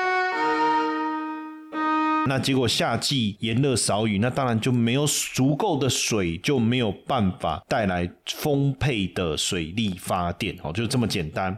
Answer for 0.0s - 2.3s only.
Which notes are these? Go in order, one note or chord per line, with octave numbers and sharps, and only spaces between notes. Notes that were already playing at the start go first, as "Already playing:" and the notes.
Already playing: F#4
D#4 A#4
D#4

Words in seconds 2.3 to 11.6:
那结果夏季炎热少雨，那当然就没有足够的水，就没有办法带来丰沛的水力发电哦，就这么简单。